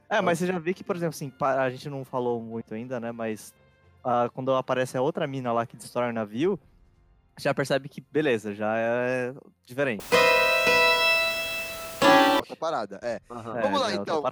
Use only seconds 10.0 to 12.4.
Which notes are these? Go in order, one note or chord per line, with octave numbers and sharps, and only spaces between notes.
B4 C5 D#5 E5
B4
C#4 D4 E4 G4